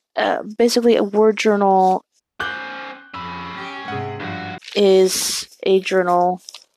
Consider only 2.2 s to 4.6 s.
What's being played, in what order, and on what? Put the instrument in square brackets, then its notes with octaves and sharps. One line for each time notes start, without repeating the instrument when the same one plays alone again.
[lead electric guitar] C#4 C5 [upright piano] D6 F#6 G6
[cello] F2 [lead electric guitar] C#4 B5 [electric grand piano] E6
[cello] G4
[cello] G#2 C3 [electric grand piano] G#4 F#5
[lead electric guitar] C#2 F#4 [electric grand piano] G2 [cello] F3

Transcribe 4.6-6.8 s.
is a journal